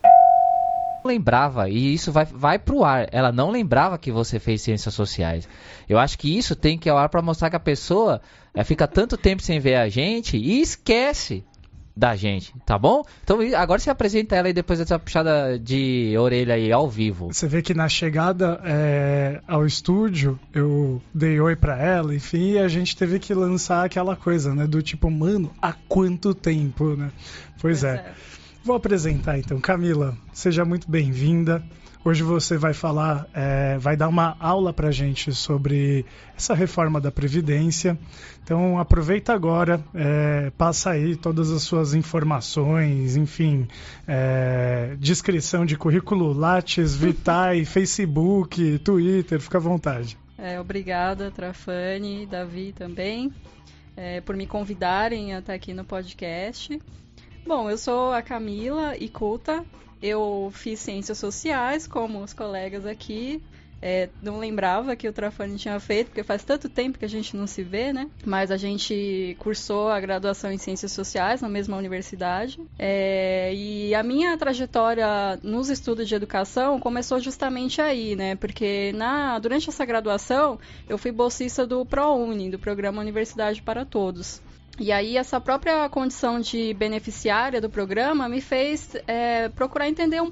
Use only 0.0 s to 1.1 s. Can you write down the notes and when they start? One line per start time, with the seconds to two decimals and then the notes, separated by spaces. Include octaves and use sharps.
0.04 F5 F#5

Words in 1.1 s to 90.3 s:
lembrava, e isso vai, vai pro ar. Ela não lembrava que você fez ciências sociais. Eu acho que isso tem que ir ao ar pra mostrar que a pessoa é, fica tanto tempo sem ver a gente e esquece da gente, tá bom? Então agora você apresenta ela aí depois dessa puxada de orelha aí ao vivo. Você vê que na chegada é, ao estúdio eu dei oi pra ela, enfim, e a gente teve que lançar aquela coisa, né? Do tipo, mano, há quanto tempo, né? Pois, pois é. é. Vou apresentar então, Camila, seja muito bem-vinda. Hoje você vai falar, é, vai dar uma aula para gente sobre essa reforma da Previdência. Então aproveita agora, é, passa aí todas as suas informações, enfim, é, descrição de currículo Lattes, Vitae, Facebook, Twitter, fica à vontade. É, obrigada, Trafani, Davi também, é, por me convidarem até aqui no podcast. Bom, eu sou a Camila Icuta, eu fiz ciências sociais, como os colegas aqui. É, não lembrava que o Trafani tinha feito, porque faz tanto tempo que a gente não se vê, né? Mas a gente cursou a graduação em Ciências Sociais na mesma universidade. É, e a minha trajetória nos estudos de educação começou justamente aí, né? Porque na, durante essa graduação eu fui bolsista do ProUni, do Programa Universidade para Todos. E aí essa própria condição de beneficiária do programa me fez é, procurar entender um